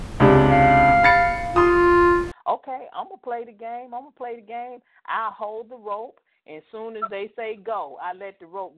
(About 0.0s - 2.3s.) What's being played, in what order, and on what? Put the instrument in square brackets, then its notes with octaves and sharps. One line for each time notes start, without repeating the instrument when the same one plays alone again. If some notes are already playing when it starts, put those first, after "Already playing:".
[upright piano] C#2 C3 D4
[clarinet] F5
[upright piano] B5 A6 C#7
[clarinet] F4 [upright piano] C6 D#6